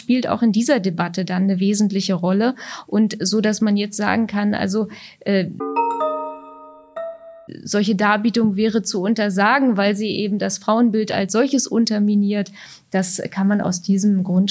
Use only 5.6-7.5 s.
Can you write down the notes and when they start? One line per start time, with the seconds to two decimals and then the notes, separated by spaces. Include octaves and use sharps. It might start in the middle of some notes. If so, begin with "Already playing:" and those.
Already playing: C#4 F#4 A4
5.76 A#4 A#5
5.91 E6
6.00 D#5 D#6
6.96 E5 E6